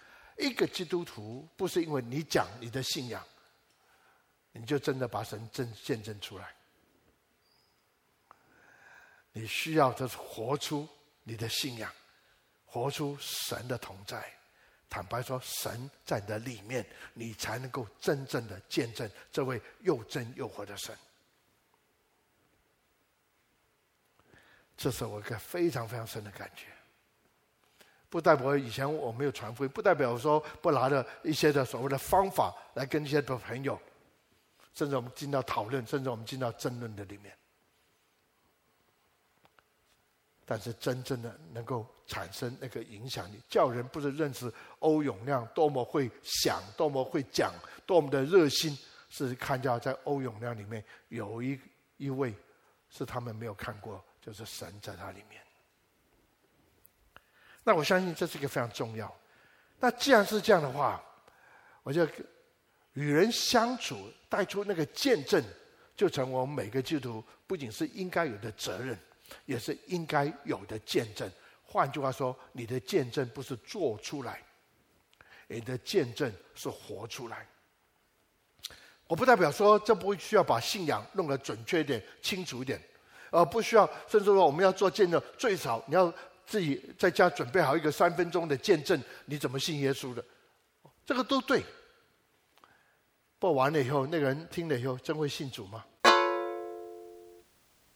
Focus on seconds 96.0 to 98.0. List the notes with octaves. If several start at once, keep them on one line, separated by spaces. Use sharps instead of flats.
F4 F#4 A4 B4 C#5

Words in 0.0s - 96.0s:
一个基督徒不是因为你讲你的信仰，你就真的把神真见证出来。你需要的是活出你的信仰，活出神的同在。坦白说，神在你的里面，你才能够真正的见证这位又真又活的神。这是我一个非常非常深的感觉。不代表以前我没有传福音，不代表说不拿着一些的所谓的方法来跟一些的朋友，甚至我们进到讨论，甚至我们进到争论的里面。但是真正的能够产生那个影响力，叫人不是认识欧永亮多么会想、多么会讲、多么的热心，是看到在欧永亮里面有一一位是他们没有看过，就是神在他里面。那我相信这是一个非常重要。那既然是这样的话，我就与人相处带出那个见证，就成为我们每个基督徒不仅是应该有的责任。也是应该有的见证。换句话说，你的见证不是做出来，你的见证是活出来。我不代表说这不需要把信仰弄得准确一点、清楚一点，而不需要，甚至说我们要做见证，最少你要自己在家准备好一个三分钟的见证，你怎么信耶稣的？这个都对。播完了以后，那个人听了以后，真会信主吗？